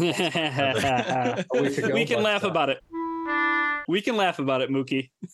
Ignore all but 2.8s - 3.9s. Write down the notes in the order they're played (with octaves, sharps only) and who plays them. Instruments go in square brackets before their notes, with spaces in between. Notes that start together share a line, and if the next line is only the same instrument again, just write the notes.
[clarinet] E4
[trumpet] D4